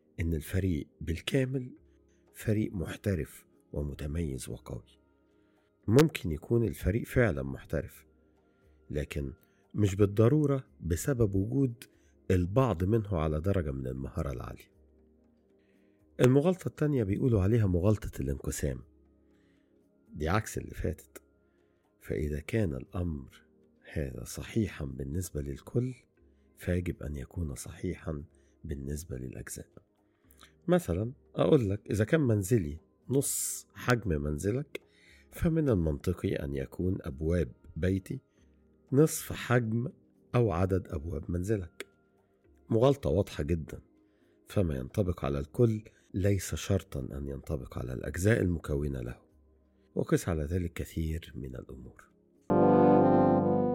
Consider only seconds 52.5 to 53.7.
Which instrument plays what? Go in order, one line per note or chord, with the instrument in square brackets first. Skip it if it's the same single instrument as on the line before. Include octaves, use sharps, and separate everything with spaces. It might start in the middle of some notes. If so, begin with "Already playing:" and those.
Already playing: [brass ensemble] G1 G2 D3 F3
B3 D4
C4
B3